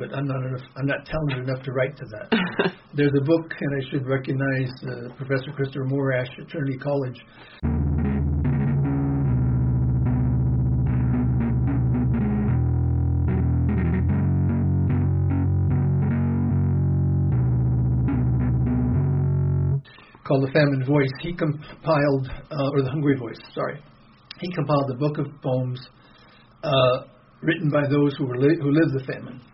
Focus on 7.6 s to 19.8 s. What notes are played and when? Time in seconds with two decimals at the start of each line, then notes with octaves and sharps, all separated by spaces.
7.63 D#2 C#3 A#3
7.98 A#3
8.04 G#3
8.45 D#2 C#3 B3
8.52 A#3
8.60 G#3
8.67 A#3
8.85 C#4
9.25 C#2 B2
10.05 C#2 B2 B3
10.86 C#2 B2
11.13 B3
11.40 A#3
11.67 C#2 C#4
11.71 B2
11.94 B3
12.14 A#3
12.20 G#3
12.48 E2 B2
13.28 E2 B2 F#3
13.69 G#3
13.77 F#3
13.85 E3
13.92 F#3
14.09 F#2 C#3 G#3
14.49 A#3
14.89 F#2 C#3 B3
15.30 C#4
15.70 F#2 C#3 B3
16.02 G#3
16.10 A#3
16.51 F#2 C#3
17.32 C#2 B2
18.08 C#4
18.12 C#2 B2 B3
18.40 B3
18.66 B3
18.93 F#2 C#3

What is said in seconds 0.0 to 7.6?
But I'm not enough, I'm not talented enough to write to that. There's a book, and I should recognize uh, Professor Christopher Morash at Trinity College,